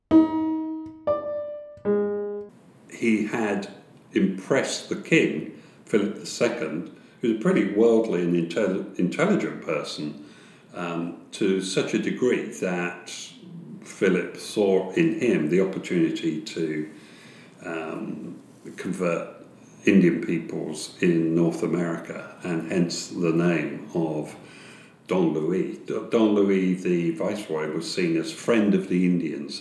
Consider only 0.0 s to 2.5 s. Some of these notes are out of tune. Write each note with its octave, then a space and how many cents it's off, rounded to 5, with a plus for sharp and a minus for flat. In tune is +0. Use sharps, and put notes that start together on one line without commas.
D#4 +30
D5 +10
G#3 -20